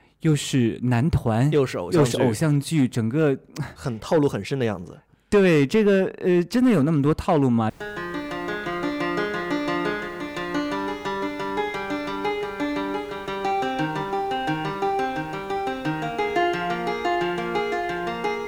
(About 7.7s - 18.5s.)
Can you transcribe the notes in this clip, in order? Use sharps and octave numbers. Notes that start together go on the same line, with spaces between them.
G#3
F3
D4
F3
G#3
F3
D4
F3
G#3
F3
D4
F3
G#3
F3
D4
F3
D4
G3
G#4
G3
D4
G3
G#4
G3
D4
G3
G#4
G3
D4
G3
G#4
G3
G3
G4
C4
D#3
G3
G4
C4
D#3
G3
G4
C4
D#3
G3
G4
C4
D#3
A#3
G#4
F4
F3
A#3
G#4
F4
F3
A#3
G#4
F4
F3
A#3
G#4